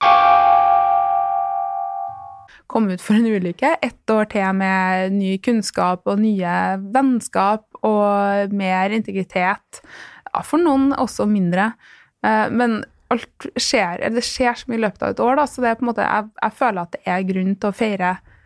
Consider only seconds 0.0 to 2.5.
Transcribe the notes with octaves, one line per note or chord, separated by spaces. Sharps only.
F5 G5 G#5 C#6 D6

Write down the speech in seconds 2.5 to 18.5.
kommet ut for en ulykke. Ett år til med ny kunnskap og nye vennskap og mer integritet. Ja, for noen også mindre. Eh, Men alt skjer, det skjer så mye i løpet av et år, da, så det er på en måte, jeg, jeg føler at det er grunn til å feire